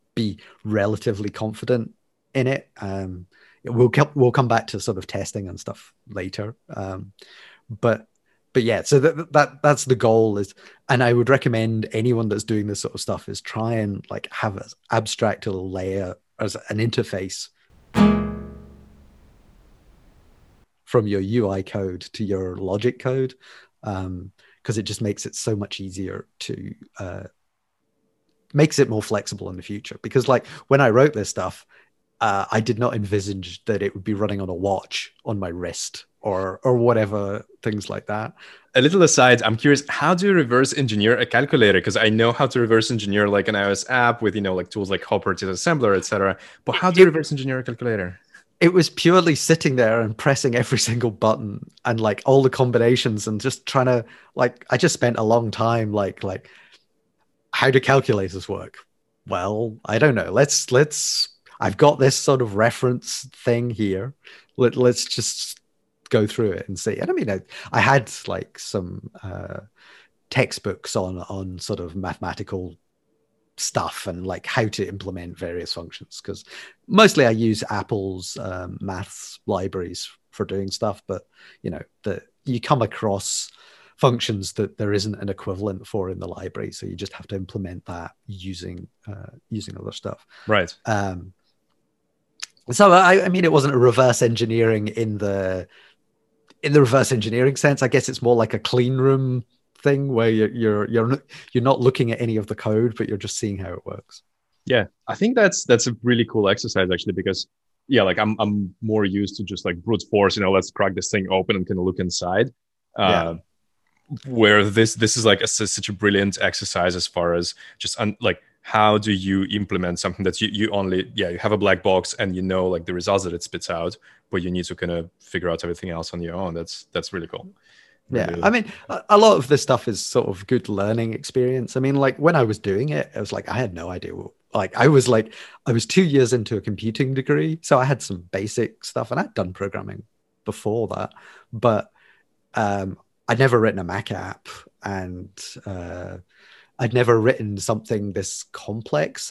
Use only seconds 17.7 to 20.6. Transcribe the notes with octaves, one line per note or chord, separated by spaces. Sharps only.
C#2 A#2 E3 G#3 A#3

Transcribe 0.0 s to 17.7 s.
be relatively confident in it. Um, we'll we'll come back to sort of testing and stuff later. Um, but but yeah, so that, that that's the goal is, and I would recommend anyone that's doing this sort of stuff is try and like have an abstract a layer as an interface